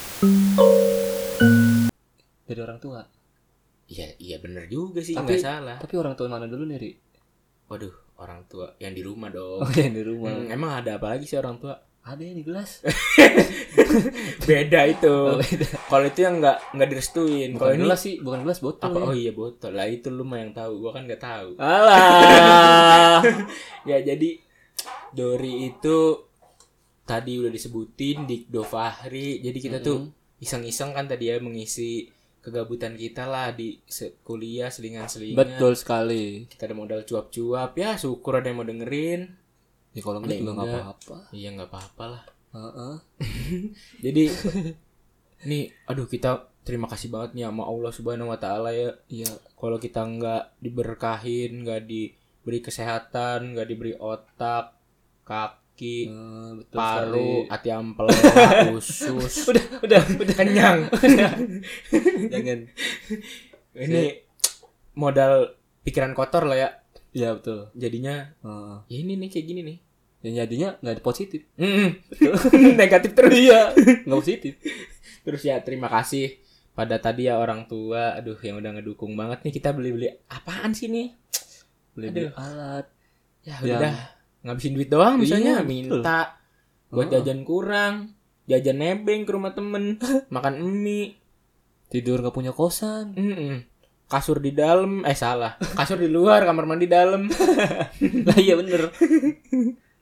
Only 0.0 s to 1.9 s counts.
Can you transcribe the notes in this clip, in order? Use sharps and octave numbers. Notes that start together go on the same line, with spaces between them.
G3
A#4 C5 C#5
A2 A#3 F#6